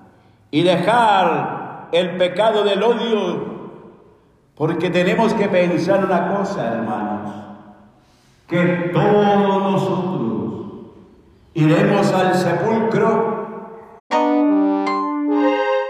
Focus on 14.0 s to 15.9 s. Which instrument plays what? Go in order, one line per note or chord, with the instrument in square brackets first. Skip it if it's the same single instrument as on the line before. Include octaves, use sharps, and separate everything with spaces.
[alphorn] B3 [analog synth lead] D4 [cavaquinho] D#5 A#5 C#6
[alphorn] G3
[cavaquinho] C6
[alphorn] G#4 [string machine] C5 A#5